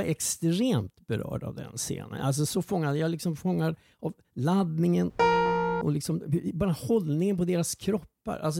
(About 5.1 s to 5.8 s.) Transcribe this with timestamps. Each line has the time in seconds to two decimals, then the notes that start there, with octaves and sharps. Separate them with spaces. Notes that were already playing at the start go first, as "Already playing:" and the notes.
5.19 F3 A#4
5.45 F3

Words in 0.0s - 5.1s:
är extremt berörd av den scenen. Alltså så fångad, jag liksom fångar av laddningen